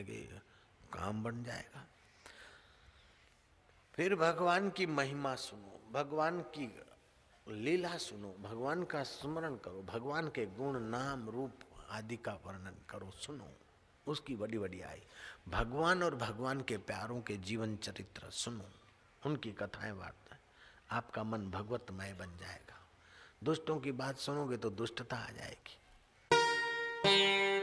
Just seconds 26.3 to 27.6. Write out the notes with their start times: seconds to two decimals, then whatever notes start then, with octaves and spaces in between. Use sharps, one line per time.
26.32 A#4
27.04 G3